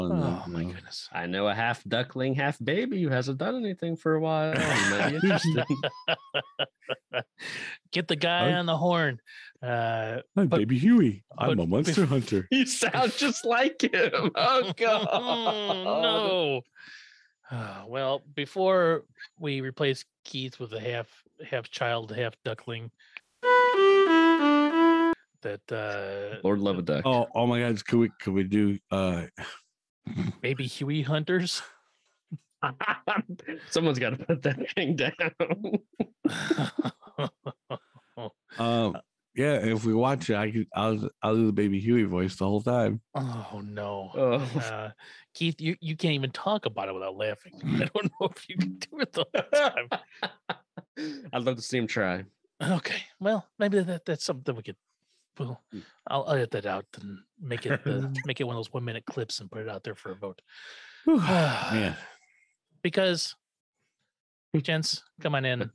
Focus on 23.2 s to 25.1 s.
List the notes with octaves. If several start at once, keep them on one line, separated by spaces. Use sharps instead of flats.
B4
G4
E4
D4
E4